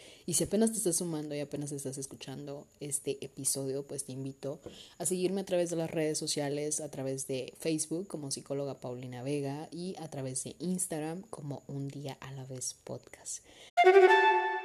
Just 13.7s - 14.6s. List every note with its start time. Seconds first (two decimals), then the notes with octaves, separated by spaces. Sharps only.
13.77 F5
13.85 F#4
13.93 G4
14.01 F#4
14.09 A5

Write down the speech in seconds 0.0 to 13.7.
Y si apenas te estás sumando y apenas estás escuchando este episodio, pues te invito a seguirme a través de las redes sociales, a través de Facebook como psicóloga Paulina Vega y a través de Instagram como Un día a la vez podcast.